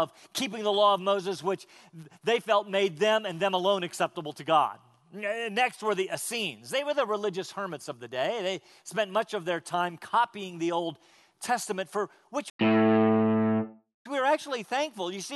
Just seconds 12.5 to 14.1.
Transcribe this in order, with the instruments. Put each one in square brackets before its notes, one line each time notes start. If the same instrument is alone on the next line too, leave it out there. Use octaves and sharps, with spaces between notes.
[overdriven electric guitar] A2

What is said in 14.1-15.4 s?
we are actually thankful. You see,